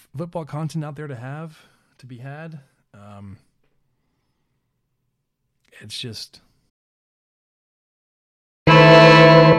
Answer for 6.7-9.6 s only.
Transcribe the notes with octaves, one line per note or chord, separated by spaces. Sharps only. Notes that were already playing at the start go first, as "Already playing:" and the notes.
D#3 A3 E4 B4 C5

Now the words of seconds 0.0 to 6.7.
football content out there to have to be had. Um, it's just